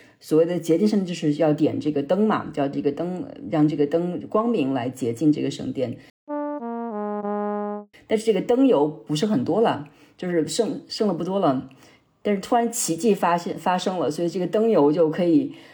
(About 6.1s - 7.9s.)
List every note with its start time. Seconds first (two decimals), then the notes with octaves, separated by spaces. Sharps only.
6.29 D4
6.60 A#3
6.91 G#3
7.23 G#3